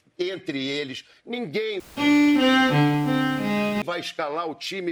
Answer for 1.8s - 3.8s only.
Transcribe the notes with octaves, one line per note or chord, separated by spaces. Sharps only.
D4
C4
D3
C4
G#3